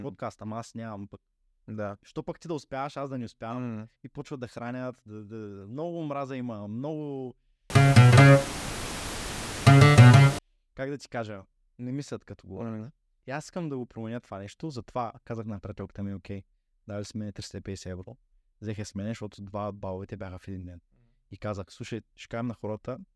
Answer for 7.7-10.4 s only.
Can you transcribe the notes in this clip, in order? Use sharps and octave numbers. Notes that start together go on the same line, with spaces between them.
C#3
B2
B2
C#3
C#3
D3
B2
C#3